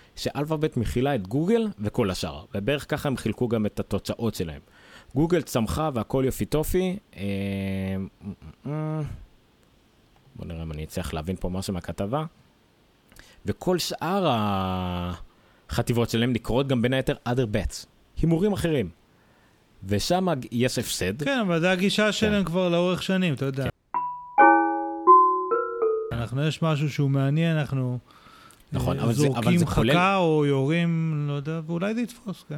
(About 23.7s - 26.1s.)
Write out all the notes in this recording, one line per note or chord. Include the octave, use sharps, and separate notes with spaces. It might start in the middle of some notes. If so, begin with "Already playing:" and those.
B5
E4 G#4 C#5 G#5
F#4
A#4 B4
A4